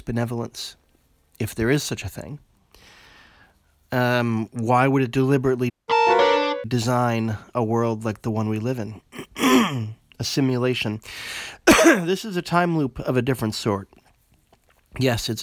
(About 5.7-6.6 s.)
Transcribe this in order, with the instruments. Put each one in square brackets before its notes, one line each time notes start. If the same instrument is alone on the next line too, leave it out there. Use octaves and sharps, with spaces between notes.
[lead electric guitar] D2 A5 [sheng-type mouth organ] A#4
[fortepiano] F4 F#4 B4
[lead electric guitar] D4 [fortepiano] B4 C#5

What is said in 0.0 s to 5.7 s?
benevolence, if there is such a thing. Um, why would it deliberately